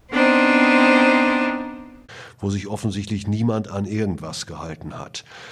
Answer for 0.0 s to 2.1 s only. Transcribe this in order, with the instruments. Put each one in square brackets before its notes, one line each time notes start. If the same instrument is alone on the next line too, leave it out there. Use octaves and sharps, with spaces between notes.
[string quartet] B3 C4 D4 D#4 C5